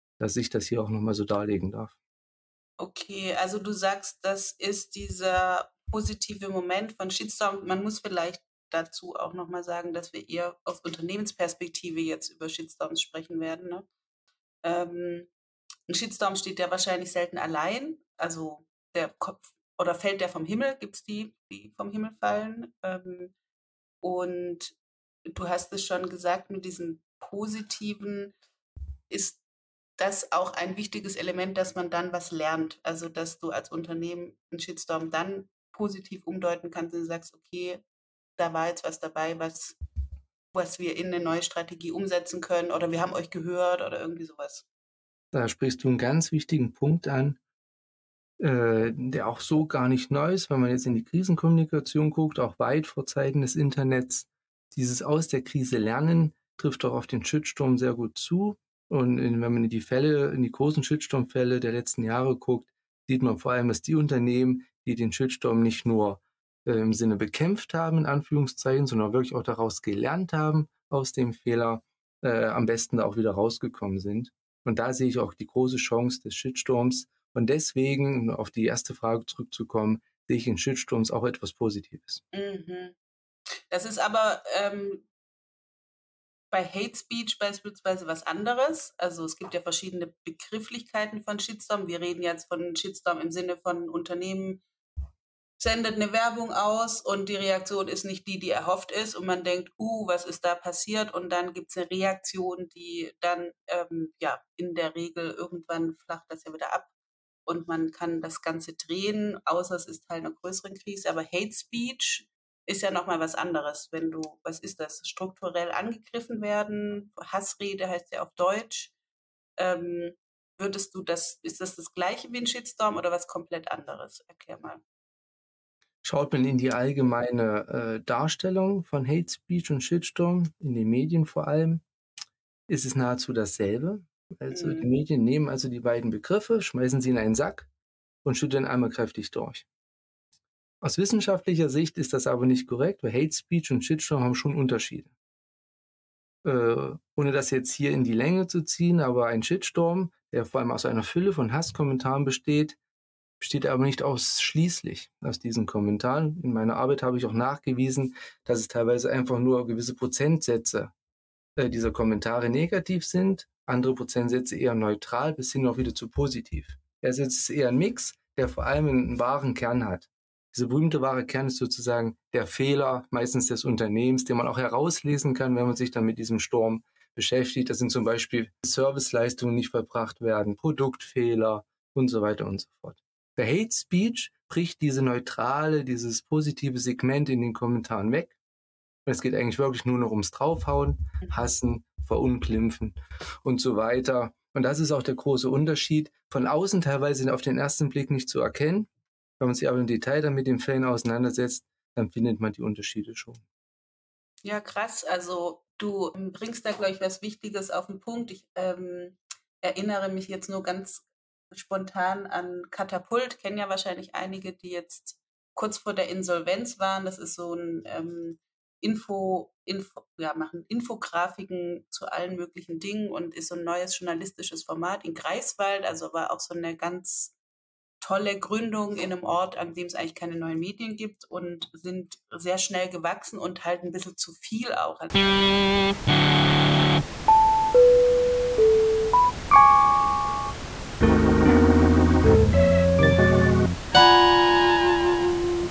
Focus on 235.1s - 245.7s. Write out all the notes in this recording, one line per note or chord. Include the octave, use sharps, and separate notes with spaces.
G3
D3 F#3
A5
B4
A4
B5
G#5 C#6 D6
G#1 D#2 A3 C4 D#4 F#4 A#4
E2 E3 A#3 B3 D4
C#2 G#2 A4
F2 C#5 E5
C3 D#3 D6 A6
B2 G#3 F#4
F4 D5 F#5 G#5 A#5 B5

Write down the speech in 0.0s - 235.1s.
dass ich das hier auch nochmal so darlegen darf. Okay, also du sagst, das ist dieser positive Moment von Shitstorm. Man muss vielleicht dazu auch nochmal sagen, dass wir eher aus Unternehmensperspektive jetzt über Shitstorms sprechen werden. Ne? Ähm, ein Shitstorm steht ja wahrscheinlich selten allein. Also der Kopf oder fällt der vom Himmel? Gibt es die, die vom Himmel fallen? Ähm, und du hast es schon gesagt, mit diesem Positiven ist das auch ein wichtiges Element, dass man dann was lernt. Also dass du als Unternehmen einen Shitstorm dann positiv umdeuten kannst und sagst, okay, da war jetzt was dabei, was, was wir in eine neue Strategie umsetzen können oder wir haben euch gehört oder irgendwie sowas. Da sprichst du einen ganz wichtigen Punkt an. äh, der auch so gar nicht neu ist, wenn man jetzt in die Krisenkommunikation guckt, auch weit vor Zeiten des Internets. Dieses aus der Krise lernen trifft auch auf den Shitstorm sehr gut zu. Und wenn man in die Fälle, in die großen Shitstorm-Fälle der letzten Jahre guckt, sieht man vor allem, dass die Unternehmen, die den Shitstorm nicht nur äh, im Sinne bekämpft haben, in Anführungszeichen, sondern wirklich auch daraus gelernt haben aus dem Fehler, äh, am besten da auch wieder rausgekommen sind. Und da sehe ich auch die große Chance des Shitstorms. Und deswegen, um auf die erste Frage zurückzukommen, sehe ich in Shitstorms auch etwas Positives. Mhm. Das ist aber ähm, bei Hate Speech beispielsweise was anderes. Also es gibt ja verschiedene Begrifflichkeiten von Shitstorm. Wir reden jetzt von Shitstorm im Sinne von Unternehmen sendet eine Werbung aus und die Reaktion ist nicht die, die erhofft ist und man denkt, uh, was ist da passiert? Und dann gibt es eine Reaktion, die dann ähm, ja in der Regel irgendwann flacht das ja wieder ab und man kann das Ganze drehen, außer es ist Teil einer größeren Krise. Aber Hate Speech ist ja nochmal was anderes, wenn du, was ist das, strukturell angegriffen werden, Hassrede heißt ja auf Deutsch. Ähm, würdest du das, ist das das gleiche wie ein Shitstorm oder was komplett anderes? Erklär mal. Schaut man in die allgemeine äh, Darstellung von Hate Speech und Shitstorm, in den Medien vor allem, ist es nahezu dasselbe. Also mhm. die Medien nehmen also die beiden Begriffe, schmeißen sie in einen Sack und schütteln einmal kräftig durch. Aus wissenschaftlicher Sicht ist das aber nicht korrekt, weil Hate Speech und Shitstorm haben schon Unterschiede. Äh, ohne das jetzt hier in die Länge zu ziehen, aber ein Shitstorm, der vor allem aus einer Fülle von Hasskommentaren besteht, besteht aber nicht ausschließlich aus diesen Kommentaren. In meiner Arbeit habe ich auch nachgewiesen, dass es teilweise einfach nur gewisse Prozentsätze äh, dieser Kommentare negativ sind, andere Prozentsätze eher neutral bis hin auch wieder zu positiv. Es ist eher ein Mix, der vor allem einen wahren Kern hat. Dieser berühmte wahre Kern ist sozusagen der Fehler meistens des Unternehmens, den man auch herauslesen kann, wenn man sich dann mit diesem Sturm beschäftigt. Das sind zum Beispiel Serviceleistungen nicht verbracht werden, Produktfehler und so weiter und so fort. Der Hate Speech bricht diese neutrale, dieses positive Segment in den Kommentaren weg. Und es geht eigentlich wirklich nur noch ums Draufhauen, Hassen, Verunglimpfen und so weiter. Und das ist auch der große Unterschied. Von außen teilweise auf den ersten Blick nicht zu erkennen. Wenn man sich aber im Detail dann mit dem Fan auseinandersetzt, dann findet man die Unterschiede schon. Ja, krass. Also du bringst da, glaube ich, was Wichtiges auf den Punkt. Ich ähm, erinnere mich jetzt nur ganz spontan an Katapult, kennen ja wahrscheinlich einige, die jetzt kurz vor der Insolvenz waren. Das ist so ein ähm, Info, Info, ja, machen Infografiken zu allen möglichen Dingen und ist so ein neues journalistisches Format in Greifswald, also war auch so eine ganz tolle Gründung in einem Ort, an dem es eigentlich keine neuen Medien gibt und sind sehr schnell gewachsen und halt ein bisschen zu viel auch.